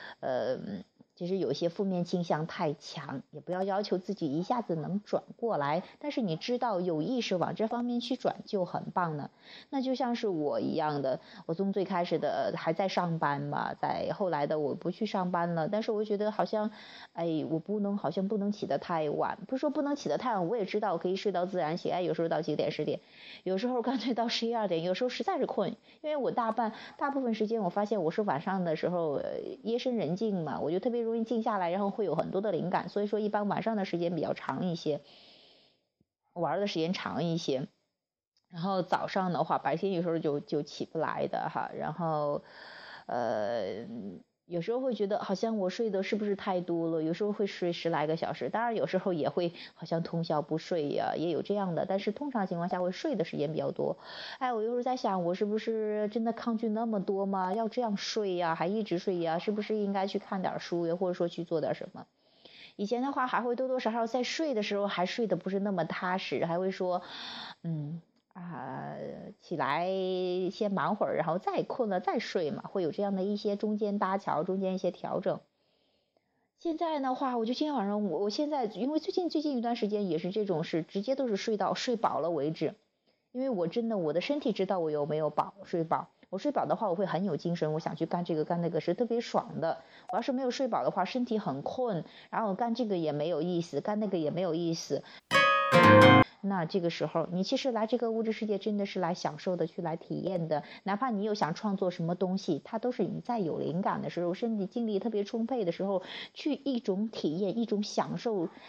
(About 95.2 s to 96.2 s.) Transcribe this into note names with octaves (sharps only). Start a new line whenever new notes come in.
C#5 D#5 B5
F3 A#3 A4 C5
G#2
C3 F#5 C6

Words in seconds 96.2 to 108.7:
那这个时候，你其实来这个物质世界真的是来享受的，去来体验的。哪怕你有想创作什么东西，它都是你在有灵感的时候，身体精力特别充沛的时候，去一种体验，一种享受，